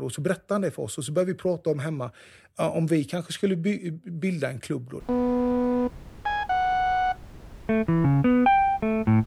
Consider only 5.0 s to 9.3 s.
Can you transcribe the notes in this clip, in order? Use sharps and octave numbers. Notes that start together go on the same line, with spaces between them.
B3
G#5
F#5
A3
E3
C#3
B3
G5
A3
A2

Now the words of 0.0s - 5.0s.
då. Så berättade han det för oss och så började vi prata om hemma om vi kanske skulle by- bilda en klubb då.